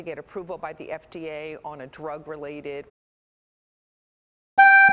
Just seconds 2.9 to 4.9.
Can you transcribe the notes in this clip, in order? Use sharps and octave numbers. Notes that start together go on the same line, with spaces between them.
G5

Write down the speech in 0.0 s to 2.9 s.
get approval by the FDA on a drug related